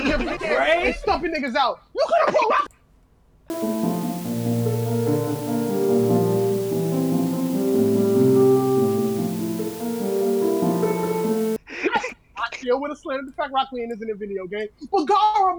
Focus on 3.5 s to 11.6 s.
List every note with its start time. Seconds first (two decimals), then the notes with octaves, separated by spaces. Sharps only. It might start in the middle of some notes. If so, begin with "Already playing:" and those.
Already playing: E4
3.62 A3
3.83 F3
4.03 F3
4.24 A#2
4.45 A#2
4.65 A4
4.86 A#3
5.06 D3
5.27 D3
5.47 A#3
5.68 G3
5.89 A#2
6.09 F3
6.30 G3
6.51 G3
6.71 E3
6.92 C4
7.12 F3
7.33 C4
7.53 G3
7.74 A2
7.94 G3
8.15 C3
8.36 G4
8.56 G4
8.77 A2
8.97 A2
9.18 F3
9.38 E4
9.59 A4
9.80 A#3
10.00 G3
10.21 A#3
10.41 E4
10.62 F3
10.83 A4
11.03 A4
11.24 A3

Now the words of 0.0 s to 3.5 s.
to give and stuffing niggas out. You could have put Rock.